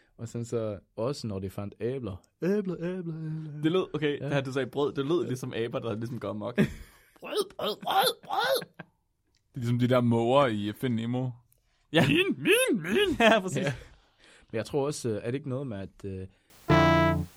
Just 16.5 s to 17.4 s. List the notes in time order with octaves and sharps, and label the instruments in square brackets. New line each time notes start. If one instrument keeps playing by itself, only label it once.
[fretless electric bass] F2 D3 [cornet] E4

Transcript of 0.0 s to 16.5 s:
Og sådan så også når de fandt æbler. Æbler, æbler, æbler. Det lød, okay, Ja. ja. det her du sagde brød, det lød ligesom aber, der ligesom går amok. brød, brød, brød, brød. Det er ligesom de der måger i Find Nemo. Ja. Min, min, min. Ja, præcis. Ja. Men jeg tror også, øh, er det ikke noget med, at, øh,